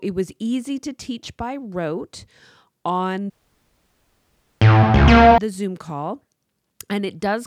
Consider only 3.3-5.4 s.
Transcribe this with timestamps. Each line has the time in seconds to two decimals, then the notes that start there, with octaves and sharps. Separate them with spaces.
4.61 A2
4.94 C#2
5.08 A#3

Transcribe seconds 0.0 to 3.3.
it was easy to teach by rote on